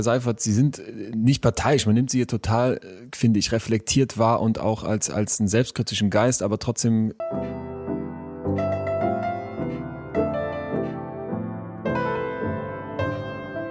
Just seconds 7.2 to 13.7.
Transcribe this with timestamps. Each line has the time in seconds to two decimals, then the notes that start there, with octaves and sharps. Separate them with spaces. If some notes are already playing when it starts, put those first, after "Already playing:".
Already playing: E5
7.31 E2 C3 G3
7.87 E2 D3 G3 B3 E4
8.44 G1 G2 D3 G3 C4
8.58 E5
8.72 E5
8.87 E5
9.01 A2 G3 C4 F4 F5
9.23 F5
9.57 D2 C3 E3 B3
10.14 F2 D3 A3 D4 A4 E5
10.34 D5
10.53 D5
10.71 C3 E3 A3 D4 G4
11.28 A2 F3 B3
11.85 C2 C3 E3 A3 C5
11.95 B4
12.05 A4
12.15 B4
12.42 A1 G2 D3 A3
12.99 A1 G2 D3 C5
13.56 E4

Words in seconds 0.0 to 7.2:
Seifert, Sie sind äh, nicht parteiisch, man nimmt Sie hier total, äh, finde ich, reflektiert wahr und auch als, als einen selbstkritischen Geist, aber trotzdem